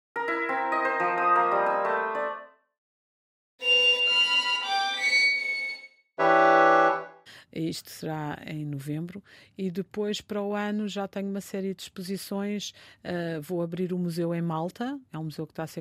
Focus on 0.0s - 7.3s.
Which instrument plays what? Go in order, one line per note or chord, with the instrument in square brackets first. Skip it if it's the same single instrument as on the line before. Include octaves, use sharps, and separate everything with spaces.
[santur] A#4
E4
C4
D#5
C5
F3
D#6
A#3
G3
E6
A3
D5
[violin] B4 F7
B5 F6
G5 D6
B6 C#7
C#7
[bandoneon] E3 D4 G4 B4 C#5 E5